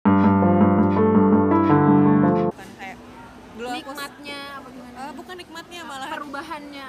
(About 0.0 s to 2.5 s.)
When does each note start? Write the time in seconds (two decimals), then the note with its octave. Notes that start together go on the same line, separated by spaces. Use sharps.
0.05 G2
0.24 G2
0.42 F3
0.61 G2
0.78 G2
0.96 A3
1.15 G2
1.33 G2
1.51 E4
1.69 D3
1.87 G2
2.06 A3
2.23 F3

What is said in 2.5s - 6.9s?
kan kayak dulu aku nikmatnya apa gimana? Eh, bukan nikmatnya malah perubahannya?